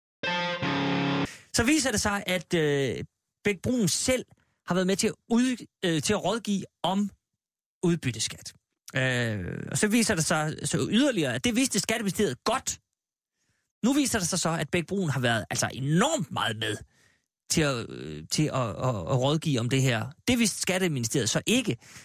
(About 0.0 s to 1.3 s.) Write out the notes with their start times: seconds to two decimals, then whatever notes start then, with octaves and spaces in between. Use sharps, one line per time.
0.24 C5 A5
0.63 C#3 F3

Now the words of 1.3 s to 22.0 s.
Så viser det sig, at øh, Bæk Brun selv har været med til at, ud, øh, til at rådgive om udbytteskat. Øh, og så viser det sig så yderligere, at det vidste Skatteministeriet godt. Nu viser det sig så, at Bæk Brun har været altså enormt meget med til, at, øh, til at, at, at rådgive om det her. Det vidste Skatteministeriet så ikke.